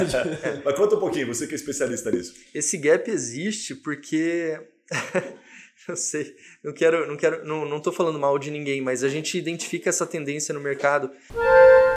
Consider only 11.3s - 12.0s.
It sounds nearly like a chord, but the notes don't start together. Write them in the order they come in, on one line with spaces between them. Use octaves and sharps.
A#4 A5 C5